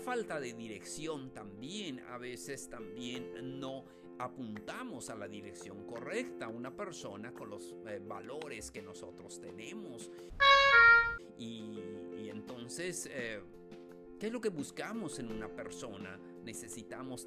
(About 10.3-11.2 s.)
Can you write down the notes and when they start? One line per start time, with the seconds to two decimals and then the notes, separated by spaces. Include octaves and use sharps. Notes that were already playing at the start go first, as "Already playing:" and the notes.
10.41 C#5
10.72 A#4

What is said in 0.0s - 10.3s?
falta de dirección también, a veces también no apuntamos a la dirección correcta una persona con los eh, valores que nosotros tenemos